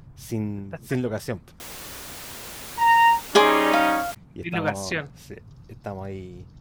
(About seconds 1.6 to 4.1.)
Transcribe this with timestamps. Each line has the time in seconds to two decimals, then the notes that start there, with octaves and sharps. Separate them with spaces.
2.79 A#5
3.35 G3 C#4 D#4 G#4 D5 C6
3.73 F5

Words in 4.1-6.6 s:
Y Sin locación. sí, estamos ahí